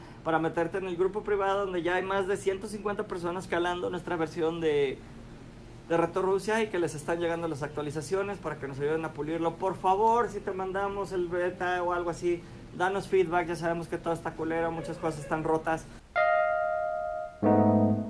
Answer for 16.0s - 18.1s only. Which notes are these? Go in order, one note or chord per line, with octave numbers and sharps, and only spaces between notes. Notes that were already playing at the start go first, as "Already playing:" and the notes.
D#5 F5
G#2 A3 B3 D#4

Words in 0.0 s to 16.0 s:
para meterte en el grupo privado donde ya hay más de 150 personas calando nuestra versión de, de Reto Rusia y que les están llegando las actualizaciones para que nos ayuden a pulirlo. Por favor, si te mandamos el beta o algo así, danos feedback, ya sabemos que todo está culero, muchas cosas están rotas,